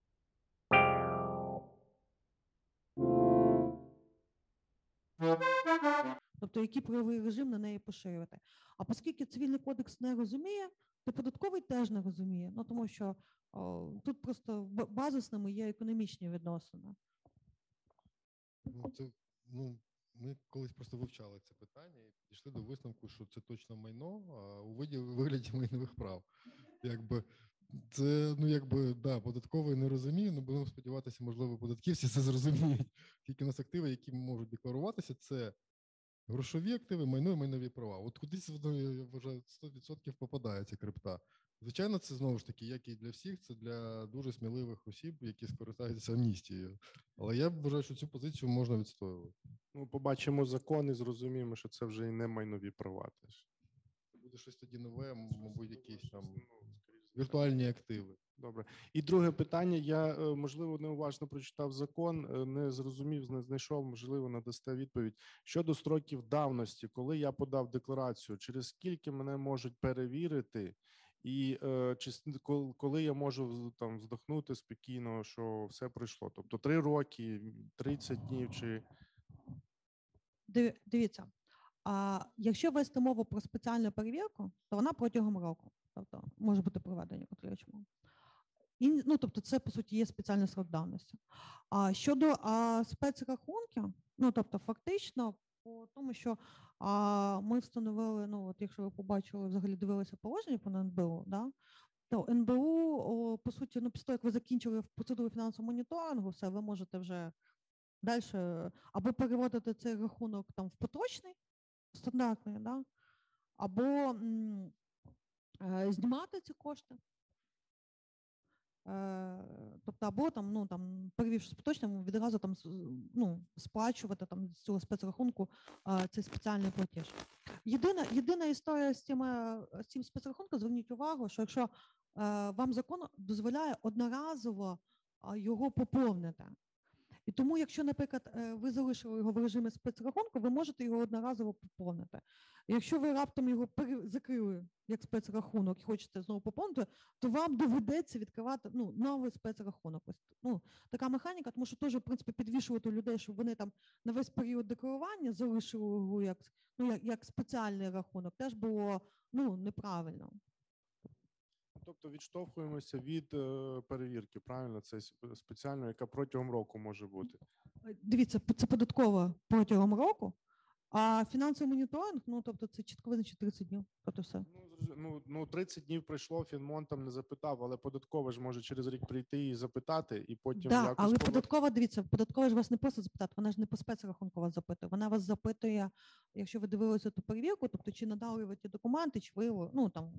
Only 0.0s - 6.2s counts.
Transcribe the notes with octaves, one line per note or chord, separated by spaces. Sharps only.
C2 F2 G#3 G4 F5 G5
D#2 C3 A3 C4 E4 F4
E3
C5
E4
D4
C3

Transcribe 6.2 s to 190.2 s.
Тобто, який правовий режим на неї поширювати. А оскільки цивільний кодекс не розуміє, то податковий теж не розуміє. Ну тому що тут просто базисними є економічні відносини. Ну, це, ну, ми колись просто вивчали це питання і підійшли до висновку, що це точно майно а у виді вигляді майнових прав. Якби це ну якби да, податковий не розуміє, але будемо сподіватися, можливо, податківці це зрозуміють. Тільки у нас активи, які можуть декларуватися, це грошові активи, майно і майнові права. От кудись воно я вважаю 100% попадається крипта. Звичайно, це знову ж таки, як і для всіх, це для дуже сміливих осіб, які скористаються амністією. Але я вважаю, що цю позицію можна відстоювати. Ну, побачимо закон і зрозуміємо, що це вже і не майнові права теж. Буде щось тоді нове, мабуть, якісь там Ну, віртуальні активи. Добре. І друге питання. Я е, можливо неуважно прочитав закон, е, не зрозумів, не знайшов. Можливо, надасте відповідь щодо строків давності. Коли я подав декларацію, через скільки мене можуть перевірити, і е, чи коли я можу там вздохнути спокійно, що все пройшло? Тобто три роки, 30 днів чи Диві- Дивіться, а якщо вести мову про спеціальну перевірку, то вона протягом року, тобто може бути проведення контролюючому. І, ну, тобто, це по суті є спеціальний срок давності. А щодо а, спецрахунків, ну тобто, фактично, по тому, що а, ми встановили, ну от якщо ви побачили, взагалі дивилися положення по НБУ, да, то НБУ, о, по суті, ну, після того, як ви закінчили процедуру фінансового моніторингу, все, ви можете вже далі або переводити цей рахунок там в поточний, стандартний, да? або м, е, знімати ці кошти. Тобто, або там, ну там, перевівши поточним, відразу там ну, сплачувати там з цього спецрахунку цей спеціальний платіж. Єдина, єдина історія з цим, з цим спецрахунком, зверніть увагу, що якщо е, вам закон дозволяє одноразово його поповнити. І тому, якщо, наприклад, е, ви залишили його в режимі спецрахунку, ви можете його одноразово поповнити. Якщо ви раптом його закрили як спецрахунок і хочете знову поповнити, то вам доведеться відкривати ну, новий спецрахунок. Ось, ну, така механіка, тому що теж, в принципі, підвішувати людей, щоб вони там на весь період декларування залишили його як, ну, як, як спеціальний рахунок, теж було ну, неправильно. Тобто відштовхуємося від е, перевірки, правильно? Це спеціально, яка протягом року може бути. Е, Дивіться, це податково протягом року, а фінансовий моніторинг, ну тобто це чітко визначить 30 днів. Тобто все. Ну, ну, ну 30 днів пройшло, Фінмон там не запитав, але податкова ж може через рік прийти і запитати, і потім Да, якось але податкова, дивіться, податкова ж вас не просто запитати, вона ж не по спецрахунку вас запитує. Вона вас запитує, якщо ви дивилися ту перевірку, тобто чи надали ви ті документи, чи виявили, ну там